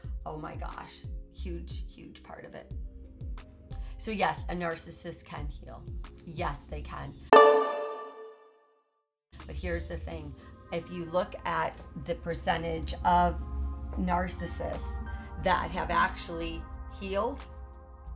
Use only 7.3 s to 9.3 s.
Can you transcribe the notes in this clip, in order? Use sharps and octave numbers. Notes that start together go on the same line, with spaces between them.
A4 D5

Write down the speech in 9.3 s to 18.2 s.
But here's the thing if you look at the percentage of narcissists that have actually healed,